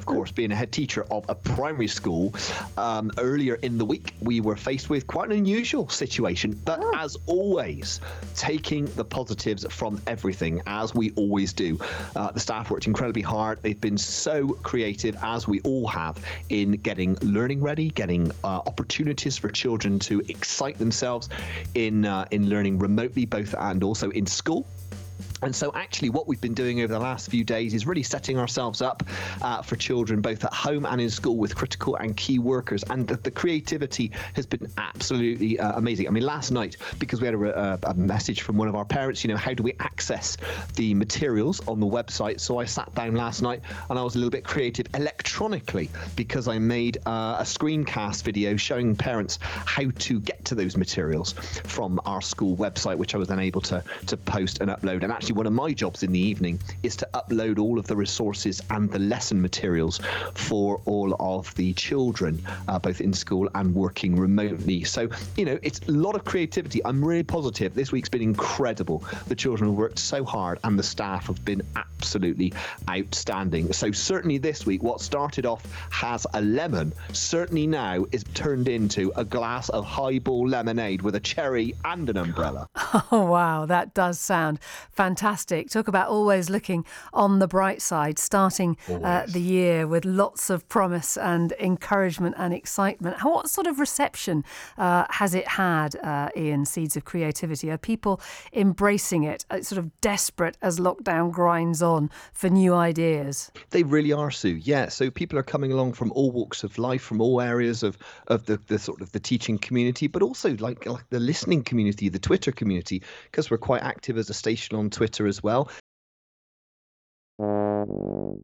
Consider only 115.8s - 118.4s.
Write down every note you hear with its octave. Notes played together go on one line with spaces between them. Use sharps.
G#2
G1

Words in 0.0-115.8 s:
Of course, being a head teacher of a primary school. Um, earlier in the week, we were faced with quite an unusual situation, but as always, taking the positives from everything, as we always do. Uh, the staff worked incredibly hard. They've been so creative, as we all have, in getting learning ready, getting uh, opportunities for children to excite themselves in uh, in learning remotely, both and also in school. And so, actually, what we've been doing over the last few days is really setting ourselves up uh, for children both at home and in school with critical and key workers. And the, the creativity has been absolutely uh, amazing. I mean, last night, because we had a, a, message from one of our parents, you know, how do we access the materials on the website? So I sat down last night and I was a little bit creative electronically because I made uh, a screencast video showing parents how to get to those materials from our school website, which I was then able to, to post and upload. And actually, one of my jobs in the evening is to upload all of the resources and the lesson materials for all of the children, uh, both in school and working remotely. So, you know, it's a lot of creativity. I'm really positive. This week's been incredible. The children have worked so hard and the staff have been absolutely outstanding. So, certainly this week, what started off has a lemon, certainly now is turned into a glass of highball lemonade with a cherry and an umbrella. Oh, wow. That does sound fantastic. Talk about always looking on the bright side, starting uh, the year with lots of promise and encouragement and excitement. What sort of reception uh, has it had, uh, Ian, Seeds of Creativity? Are people embracing it, uh, sort of desperate as lockdown grinds on for new ideas? They really are, Sue. Yeah. So people are coming along from all walks of life, from all areas of, of the, the sort of the teaching community, but also like, like the listening community, the Twitter community, because we're quite active as a station on Twitter as well.